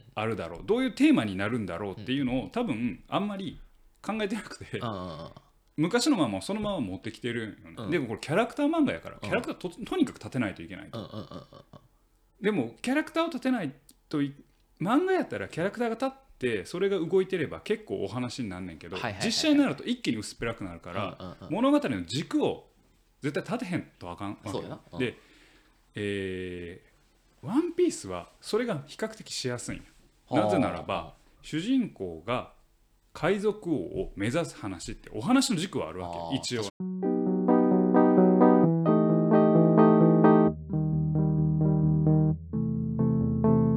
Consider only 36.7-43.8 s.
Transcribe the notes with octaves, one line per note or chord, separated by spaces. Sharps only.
F#3
B3 D#4 G4
F#3
B3 D#4 G4
F#3
B3 D#4 G4
F#3
B3 D#4 G4
E3
A3 D#4 G4 D#5
E3
A3 D#4 G4 D#5
E3
A3 D#4 G4 D#5
E3
A3 D#4 G4 D#5
D#2
D#3 G3
D#2
D#3 G3
D#2
D#3 G3
D#2
D#3 G3
E2
C3 E3 A3
E2
C3 E3 A3
E2
C3 E3 A3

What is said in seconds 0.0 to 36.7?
あるだろう、どういうテーマになるんだろうっていうのを多分あんまり考えてなくて、うんうんうん昔のままをそのまま持ってきてるよね、うん。でもこれキャラクター漫画やからキャラクターととにかく立てないといけないでもキャラクターを立てないとい漫画やったらキャラクターが立ってそれが動いてれば結構お話になんねんけど、実写になると一気に薄っぺらくなるから、物語の軸を絶対立てへんとあかんわけそうん。で、えーワンピースはそれが比較的しやすい。なぜならば主人公が海賊王を目指す話ってお話の軸はあるわけ一応ね。